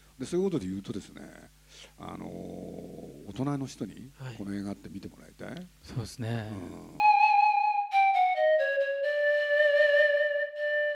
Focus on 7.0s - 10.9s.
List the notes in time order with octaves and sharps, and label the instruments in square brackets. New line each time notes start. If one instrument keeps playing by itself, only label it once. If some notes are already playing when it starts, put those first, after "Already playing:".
Already playing: [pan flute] G#5
G5
F#5
D#5
C#5
C#5
D5
D5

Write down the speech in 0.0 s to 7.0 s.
でそういうことで言うとですねあの大人の人にはい。この映画って見てもらいたい、そうですね、